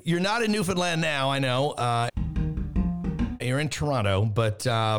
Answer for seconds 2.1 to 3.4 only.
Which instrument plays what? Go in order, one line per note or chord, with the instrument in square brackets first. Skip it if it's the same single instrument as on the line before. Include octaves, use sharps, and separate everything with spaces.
[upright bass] D#3
D#3
D3
F3
D#3
B3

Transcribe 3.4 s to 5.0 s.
you're in Toronto, but uh,